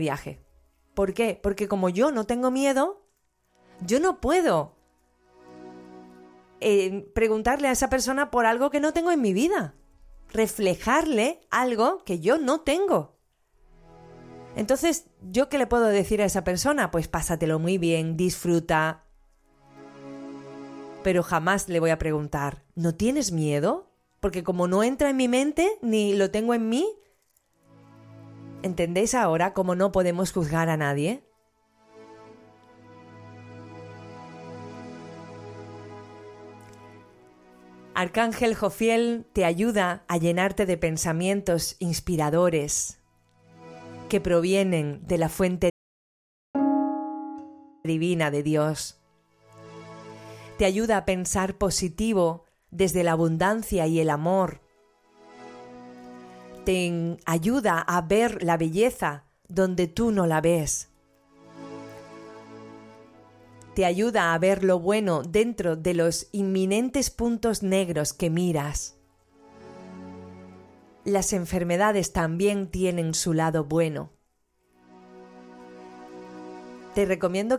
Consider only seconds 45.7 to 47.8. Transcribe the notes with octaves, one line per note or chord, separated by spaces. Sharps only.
C#4 D#4